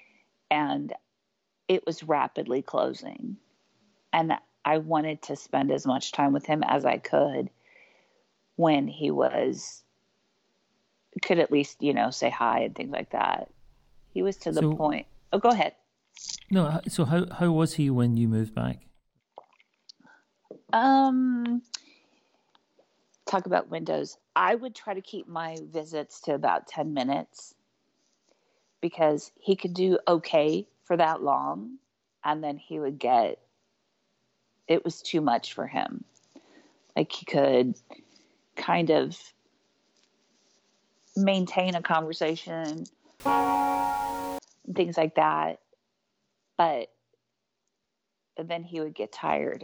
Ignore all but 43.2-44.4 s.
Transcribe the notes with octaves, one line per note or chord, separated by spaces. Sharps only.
C#4 A#4 F#5